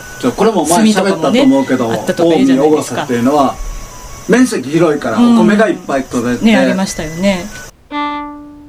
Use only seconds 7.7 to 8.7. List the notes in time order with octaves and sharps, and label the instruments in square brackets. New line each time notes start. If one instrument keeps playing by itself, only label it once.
[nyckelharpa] D4